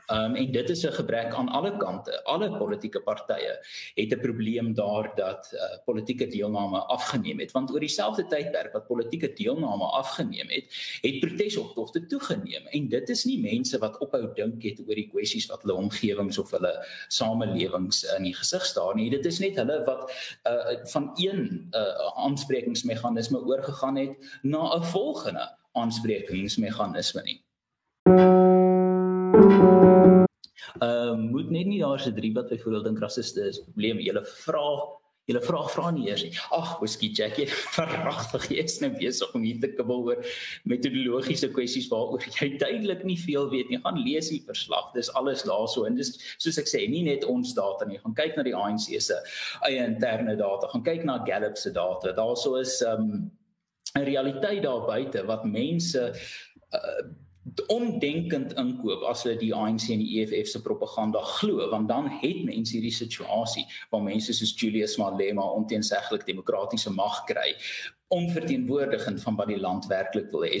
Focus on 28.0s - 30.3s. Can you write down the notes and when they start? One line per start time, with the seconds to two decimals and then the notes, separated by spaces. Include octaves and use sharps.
28.06 F#3
29.34 A3
29.38 G3
29.60 F#3
29.83 F#3
30.04 F#3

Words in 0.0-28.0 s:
Um en dit is 'n gebrek aan alle kante. Alle politieke partye het 'n probleem daar dat uh, politieke deelname afgeneem het want oor dieselfde tydperk wat politieke deelname afgeneem het, het protesoptogte toegeneem en dit is nie mense wat ophou dink het oor die kwessies wat hulle omgewings of hulle samelewings in die gesig staar nie. Dit is net hulle wat uh, van een uh, aansprekingsmeganisme oorgegaan het na 'n volgende aansprekingsmeganisme nie.